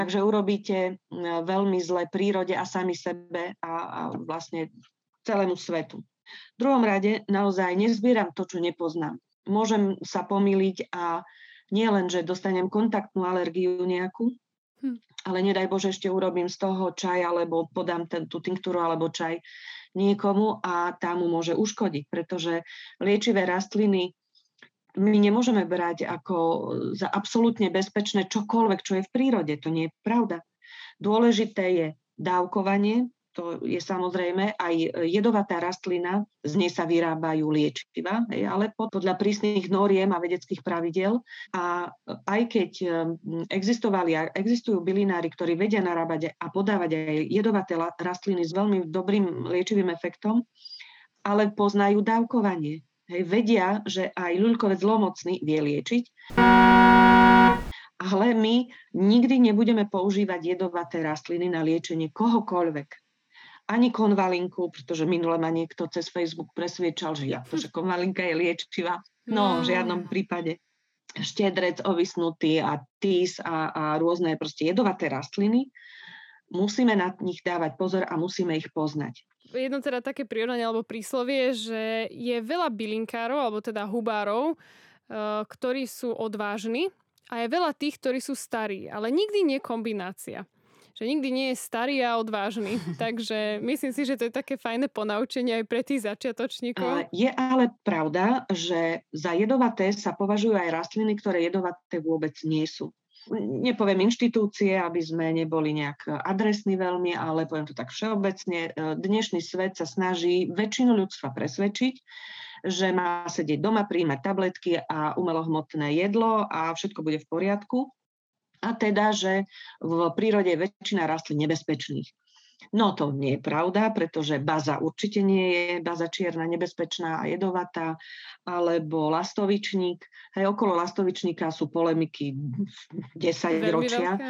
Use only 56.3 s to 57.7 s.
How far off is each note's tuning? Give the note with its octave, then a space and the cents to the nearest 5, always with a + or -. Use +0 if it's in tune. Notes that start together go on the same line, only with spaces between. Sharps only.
F#3 +10 A#3 +40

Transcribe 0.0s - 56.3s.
Takže urobíte veľmi zle prírode a sami sebe a, a vlastne celému svetu. V druhom rade naozaj nezbieram to, čo nepoznám. Môžem sa pomýliť a nie len, že dostanem kontaktnú alergiu nejakú, Hm. Ale nedaj Bože, ešte urobím z toho čaj, alebo podám ten, tú tinktúru alebo čaj niekomu a tá mu môže uškodiť, pretože liečivé rastliny my nemôžeme brať ako za absolútne bezpečné čokoľvek, čo je v prírode. To nie je pravda. Dôležité je dávkovanie, to je samozrejme aj jedovatá rastlina, z nej sa vyrábajú liečiva, ale podľa prísnych noriem a vedeckých pravidel. A aj keď um, existovali existujú bylinári, ktorí vedia narábať a podávať aj jedovaté rastliny s veľmi dobrým liečivým efektom, ale poznajú dávkovanie. Hej, vedia, že aj ľuľkovec zlomocný vie liečiť,